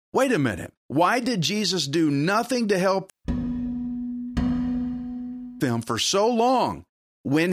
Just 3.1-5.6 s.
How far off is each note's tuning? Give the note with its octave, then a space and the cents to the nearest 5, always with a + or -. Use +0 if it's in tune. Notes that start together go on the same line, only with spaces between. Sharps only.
B3 -20
B3 +0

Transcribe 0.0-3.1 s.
Wait a minute. Why did Jesus do nothing to help